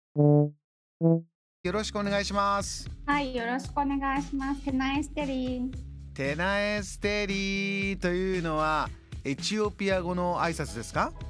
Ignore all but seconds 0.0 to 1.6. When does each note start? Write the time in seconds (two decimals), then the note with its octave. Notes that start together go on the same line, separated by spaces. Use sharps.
0.17 D3
1.01 E3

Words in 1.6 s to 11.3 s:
よろしくお願いします。はいよろしくお願いします。テナエステリー。テナエステリーというのはエチオピア語の挨拶ですか？